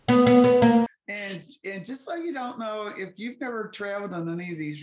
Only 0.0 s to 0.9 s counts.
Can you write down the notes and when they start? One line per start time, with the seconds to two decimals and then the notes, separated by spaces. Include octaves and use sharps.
0.08 B3
0.26 B3
0.44 B3
0.62 A#3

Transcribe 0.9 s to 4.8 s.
And and just so you don't know, if you've never traveled on any of these